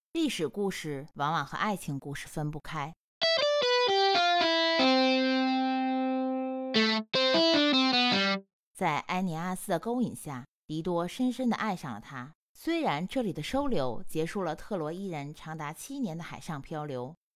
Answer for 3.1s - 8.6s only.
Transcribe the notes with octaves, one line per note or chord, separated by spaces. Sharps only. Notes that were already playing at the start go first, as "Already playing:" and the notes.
E5
C5
D5
B4
G4
F4
E4
C4
A3
C4
E4
D4
C4
B3
G3